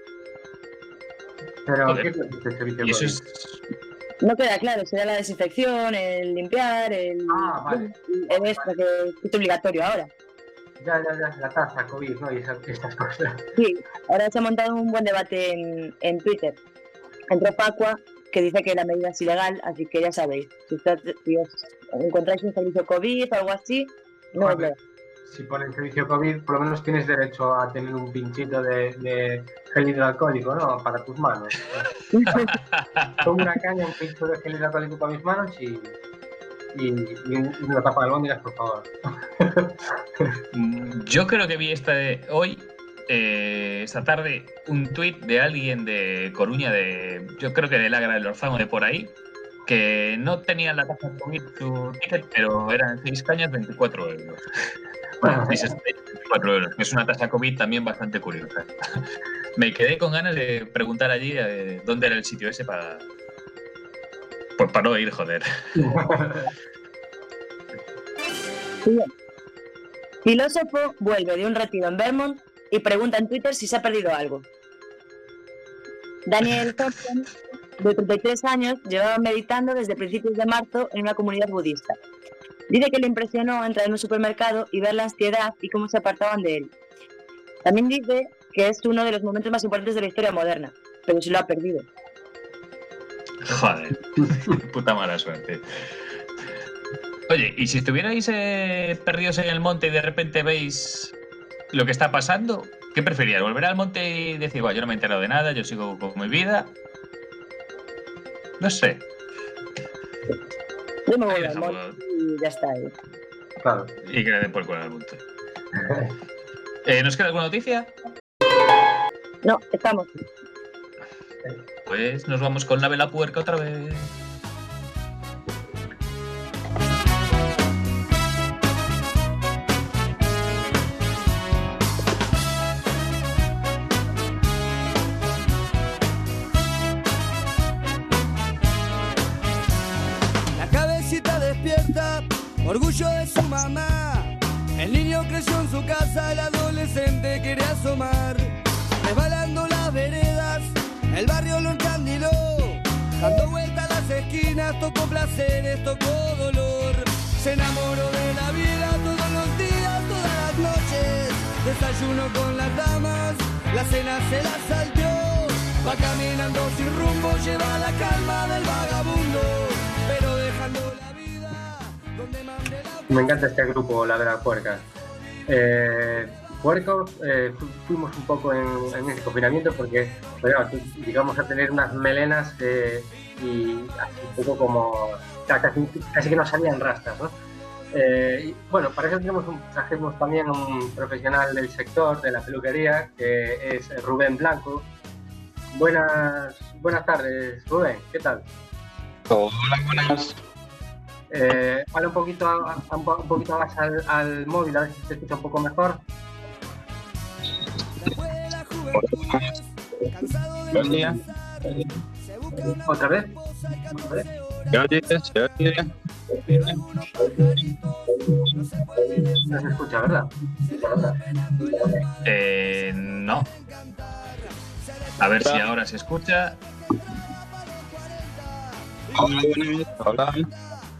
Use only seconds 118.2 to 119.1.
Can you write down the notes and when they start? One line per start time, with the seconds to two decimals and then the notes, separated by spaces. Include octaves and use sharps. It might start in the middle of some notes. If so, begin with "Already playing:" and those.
118.41 C5
118.50 B4
118.60 A4
118.69 G#5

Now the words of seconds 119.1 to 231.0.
No, estamos. Pues nos vamos con la vela puerca otra vez. La cabecita despierta, orgullo de su mamá. El niño creció en su casa, el adolescente quería asomar. Resbalando veredas, el barrio lo encandiló. Dando vueltas las esquinas, tocó placeres, tocó dolor. Se enamoró de la vida todos los días, todas las noches. Desayuno con las damas, la cena se la salteó. Va caminando sin rumbo, lleva la calma del vagabundo. Pero dejando la vida donde mande la Me encanta este grupo, la verdad, Puercas. Eh, Puercos, eh, fu- fuimos un poco en, en ese confinamiento porque, bueno, tú- digamos, a tener unas melenas eh, y así un poco como, casi, casi que no salían rastas, ¿no? Eh, bueno, para eso tenemos un- trajimos también un profesional del sector, de la peluquería, que es Rubén Blanco. Buenas, buenas tardes, Rubén, ¿qué tal? Hola, buenas. Eh, habla un poquito, un poquito más al, al móvil, a ver si se escucha un poco mejor. Buen día. ¿Otra vez? ¿Se oye? ¿Se oye? No se escucha, ¿verdad? Eh, no. A ver si ahora se escucha. Hola, buenas. Hola.